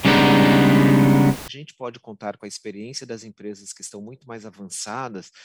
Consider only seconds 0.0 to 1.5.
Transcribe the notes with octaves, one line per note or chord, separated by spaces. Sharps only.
C#3 G3 G#3 B3 D4 D#4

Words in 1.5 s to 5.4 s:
gente pode contar com a experiência das empresas que estão muito mais avançadas,